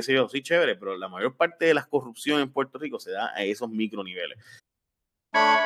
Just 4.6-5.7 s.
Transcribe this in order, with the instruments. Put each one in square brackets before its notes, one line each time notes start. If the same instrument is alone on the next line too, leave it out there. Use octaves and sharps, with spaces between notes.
[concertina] A3 D4 B5 [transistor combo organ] C#5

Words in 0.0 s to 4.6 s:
qué sé yo. Sí, chévere, pero la mayor parte de las corrupción en Puerto Rico se da a esos microniveles.